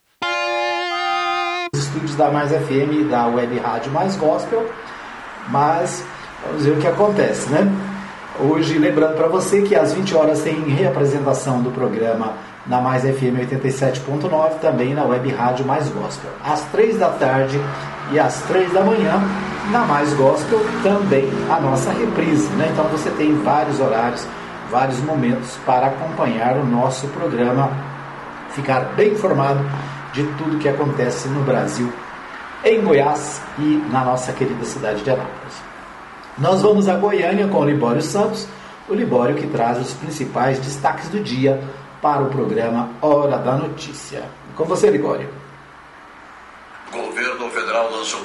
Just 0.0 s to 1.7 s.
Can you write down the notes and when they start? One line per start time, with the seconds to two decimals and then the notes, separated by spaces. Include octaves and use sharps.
0.22 F4 D5 G#5
0.89 G5 D#6